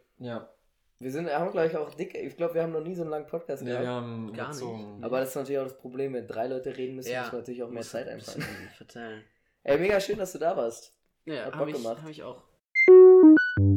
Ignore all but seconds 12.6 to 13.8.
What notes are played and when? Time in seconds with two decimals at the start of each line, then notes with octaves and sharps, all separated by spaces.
12.75 C7
12.88 F#4
13.23 D#4
13.37 F#6
13.57 G2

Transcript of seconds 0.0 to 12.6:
ja. Wir sind, haben gleich auch dick. Ich glaube, wir haben noch nie so einen langen Podcast Ja, wir gehabt. haben Gar nicht. gezogen. Aber das ist natürlich auch das Problem, wenn drei Leute reden müssen, Ja. muss man natürlich auch mehr Zeit ein einfallen. Verteilen. Ey, mega schön, dass du da warst. Ja, Hat habe Bock ich, gemacht. hab ich auch